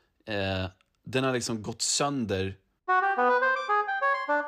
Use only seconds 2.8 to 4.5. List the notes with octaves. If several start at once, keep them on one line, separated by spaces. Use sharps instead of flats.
F#4
G4
B3
B4
C5
D6
G#4
G5
C#5
C6
D4